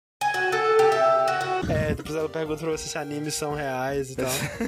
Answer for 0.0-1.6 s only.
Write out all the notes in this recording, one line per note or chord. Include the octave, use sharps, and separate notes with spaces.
G#5
F#4
A4
G4
E5
F#4
F#4